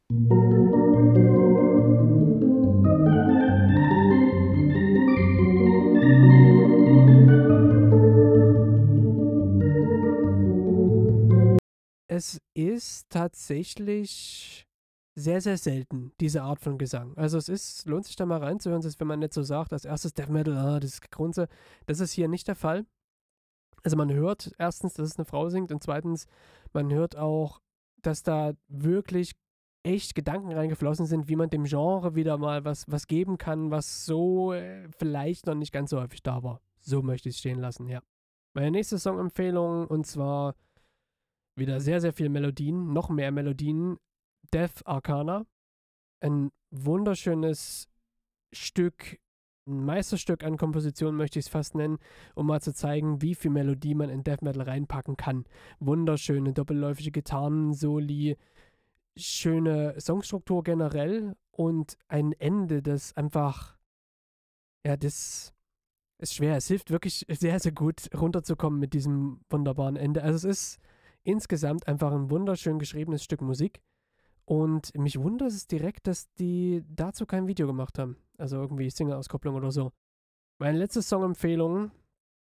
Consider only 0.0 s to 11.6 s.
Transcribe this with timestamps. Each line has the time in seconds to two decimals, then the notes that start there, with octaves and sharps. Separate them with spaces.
0.10 A#2
0.30 F#3 A#4
0.51 A#3 A4
0.73 D4 A#4
0.94 A#2 C5
1.15 F#3 C5
1.36 A#3
1.58 D4
1.78 A#2
2.00 D#3
2.21 A3
2.42 C4
2.64 G2
2.84 D#3 D#5
3.06 A3 G5
3.13 F#5
3.26 C4 A5
3.41 G5
3.49 G2
3.69 D3 A5
3.77 A#5
3.85 A5
3.91 G3 A#5
3.99 A5
4.11 C4 C6
4.32 F#2
4.53 D3 C6
4.70 A5
4.75 G3 A#5
4.95 C4 A#5
5.08 D6
5.17 F#2 C6
5.38 F#3 C6
5.57 A#3 C6
5.66 A#5
5.80 D4
5.95 A5
6.02 C3 A#5
6.10 A5
6.23 F#3 A#5
6.30 C6
6.37 A#5
6.44 A#3
6.51 C6
6.65 D4
6.79 C6
6.86 C3 A#5
6.94 C6
7.07 A3 A5
7.28 D4 F#5
7.49 A2 D#5
7.71 A2 C5
7.92 A3 A4
8.13 D4
8.35 A2
8.56 A2
8.77 D3
8.97 A3
9.18 D4
9.40 G2
9.60 D3 A#4
9.82 A3
10.03 D4
10.24 G2
10.46 F#3
10.67 A3
10.88 A2
11.09 A2
11.30 F#3 C5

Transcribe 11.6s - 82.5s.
es ist tatsächlich sehr, sehr selten, diese Art von Gesang. Also es ist, lohnt sich da mal reinzuhören, wenn man nicht so sagt, als erstes Death Metal, ah, das ist Grunze. Das ist hier nicht der Fall. Also man hört erstens, dass es eine Frau singt und zweitens, man hört auch, dass da wirklich echt Gedanken reingeflossen sind, wie man dem Genre wieder mal was, was geben kann, was so äh, vielleicht noch nicht ganz so häufig da war. So möchte ich es stehen lassen, ja. Meine nächste Songempfehlung und zwar wieder sehr, sehr viele Melodien, noch mehr Melodien. Death Arcana. Ein wunderschönes Stück, ein Meisterstück an Komposition möchte ich es fast nennen, um mal zu zeigen, wie viel Melodie man in Death Metal reinpacken kann. Wunderschöne doppelläufige Gitarren, Soli, schöne Songstruktur generell und ein Ende, das einfach, ja, das ist schwer. Es hilft wirklich sehr, sehr gut runterzukommen mit diesem wunderbaren Ende. Also es ist insgesamt einfach ein wunderschön geschriebenes Stück Musik. Und mich wundert es direkt, dass die dazu kein Video gemacht haben. Also irgendwie Single-Auskopplung oder so. Meine letzte Songempfehlung,